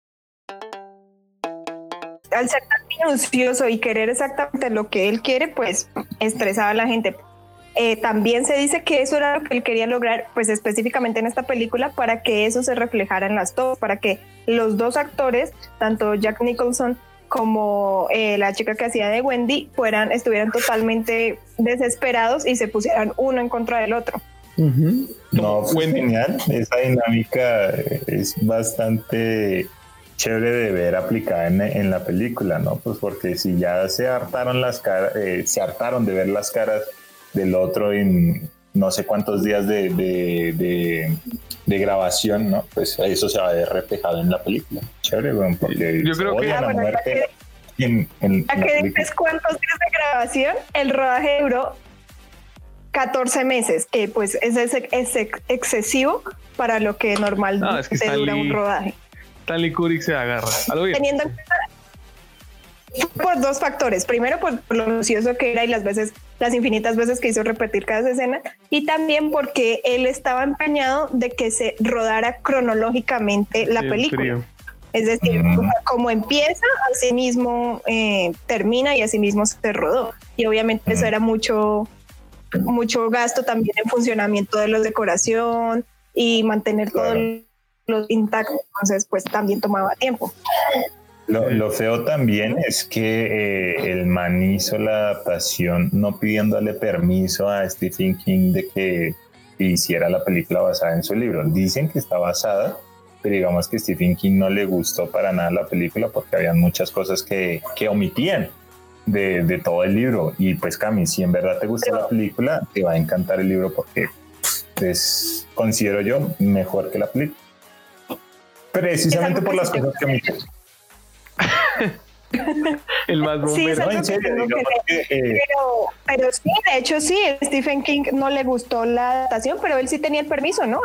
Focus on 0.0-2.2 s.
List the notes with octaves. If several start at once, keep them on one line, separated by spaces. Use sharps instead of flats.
G3
A3
G3
E3
E3
F3
E3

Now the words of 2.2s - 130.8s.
Al ser tan minucioso y querer exactamente lo que él quiere, pues estresaba a la gente. Eh, también se dice que eso era lo que él quería lograr, pues específicamente en esta película, para que eso se reflejara en las dos, para que los dos actores, tanto Jack Nicholson como eh, la chica que hacía de Wendy fueran, estuvieran totalmente desesperados y se pusieran uno en contra del otro. No, fue genial. Esa dinámica es bastante chévere de ver aplicada en, la película, ¿no? Pues porque si ya se hartaron las caras, eh, se hartaron de ver las caras del otro en no sé cuántos días de, de, grabación, ¿no? Pues eso se va a ver reflejado en la película. Chévere, bueno, porque yo creo que la muerte en, que dices cuántos días de grabación, el rodaje duró 14 meses, que pues es, es, excesivo para lo que normalmente dura un rodaje. Stanley Kubrick se agarra. Teniendo en cuenta por dos factores. Primero, por lo minucioso que era y las veces, las infinitas veces que hizo repetir cada escena. Y también porque él estaba empeñado de que se rodara cronológicamente la película. Es decir, como empieza, así mismo eh, termina y así mismo se rodó. Y obviamente eso era mucho, mucho gasto también en funcionamiento de la decoración y mantener todo lo intacto. Entonces, pues también tomaba tiempo. Lo, feo también es que eh, el man hizo la adaptación no pidiéndole permiso a Stephen King de que hiciera la película basada en su libro. Dicen que está basada, pero digamos que Stephen King no le gustó para nada la película porque habían muchas cosas que, que omitían de, de, todo el libro. Y pues Cami, si en verdad te gusta la película, te va a encantar el libro porque es, considero yo, mejor que la película. Precisamente por las cosas que omiten. el más Sí, bombero. es algo en serio, que que, eh, Pero, pero sí, de hecho sí, Stephen King no le gustó la adaptación, pero él sí tenía el permiso, ¿no?